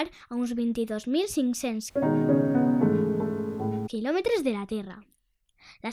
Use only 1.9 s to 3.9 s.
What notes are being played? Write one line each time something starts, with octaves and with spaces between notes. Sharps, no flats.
C#4
B2 D#3 G#3 D#4
C#3 C#4
B3
G#2 E3 G#3 A3
A3
A2 G#3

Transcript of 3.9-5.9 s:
quilòmetres de la Terra. La